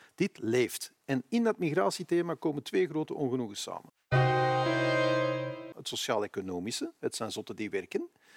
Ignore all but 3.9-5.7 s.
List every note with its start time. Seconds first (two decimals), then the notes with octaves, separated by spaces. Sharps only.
4.12 C3 D#3 D#4 F#4 C5 D#5 G5
4.66 E4 C#5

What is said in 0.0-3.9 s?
Dit leeft. En in dat migratiethema komen twee grote ongenoegen samen.